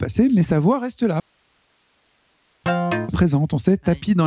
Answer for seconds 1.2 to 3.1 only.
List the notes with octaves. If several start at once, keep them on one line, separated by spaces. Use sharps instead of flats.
F3 C4 C5 F5
A2 D#4 F4